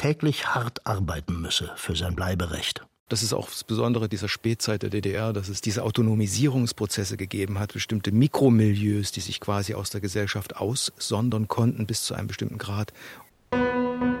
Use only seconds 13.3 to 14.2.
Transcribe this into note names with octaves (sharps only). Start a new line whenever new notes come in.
B3
B3